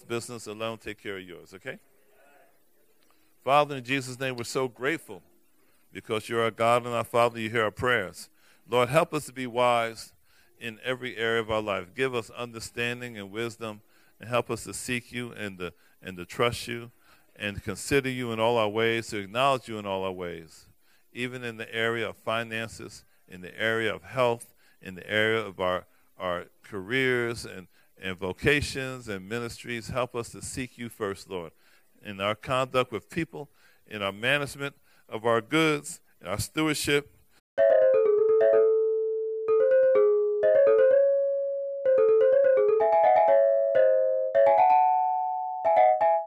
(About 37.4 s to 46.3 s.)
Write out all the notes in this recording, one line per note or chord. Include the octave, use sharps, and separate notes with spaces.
C#5 E5
C5 D#5
C5
A4
G#4
A4
A4
C#5 E5
A4
A4
C5
C5
C5
G#4
C5 D#5
C#5
A4
C5
C#5
C5
A4
A4
C5
C#5
C5
G#4
A4
E5 G#5
E5 G#5
D#5 F#5
E5 G#5
C#5 E5
C5 D#5
C#5 E5
E5 G#5
F#5 A5
F#5 A5
E5 G#5
D#5 F#5
E5 G#5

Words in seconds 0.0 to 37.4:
business alone, take care of yours, okay? Father, in Jesus' name, we're so grateful because you're our God and our Father. You hear our prayers. Lord, help us to be wise in every area of our life. Give us understanding and wisdom and help us to seek you and to, and to trust you and consider you in all our ways, to acknowledge you in all our ways, even in the area of finances, in the area of health, in the area of our, our careers and, and vocations and ministries. Help us to seek you first, Lord, in our conduct with people, in our management of our goods, in our stewardship,